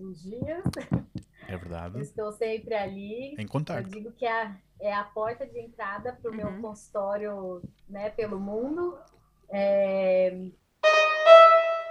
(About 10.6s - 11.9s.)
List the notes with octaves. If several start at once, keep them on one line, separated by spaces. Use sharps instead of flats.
D#5
E5